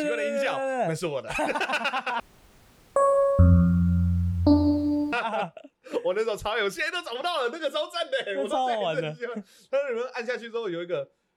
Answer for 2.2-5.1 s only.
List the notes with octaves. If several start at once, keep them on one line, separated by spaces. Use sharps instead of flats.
C#5
F2
D4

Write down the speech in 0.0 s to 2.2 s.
奇怪的音效，那是我的。